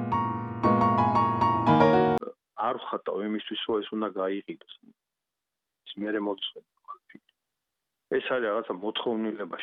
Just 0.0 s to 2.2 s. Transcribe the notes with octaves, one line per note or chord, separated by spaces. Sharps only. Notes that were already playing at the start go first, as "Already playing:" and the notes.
Already playing: A#2 G#3 B3
A#5 C#6
A#2 G#3 B3 A#5 C#6
A#5 C#6
G#5 B5
A#5 C#6
A#5 C#6
D#3 A#3 G#5 B5
A#4 C#5
F#4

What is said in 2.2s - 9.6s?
არ ხატავ იმისთვის რომ ეს უნდა გაიღიდოს ის მე მოწყვეტ ეს არის რაღაცა მოთხოვნილება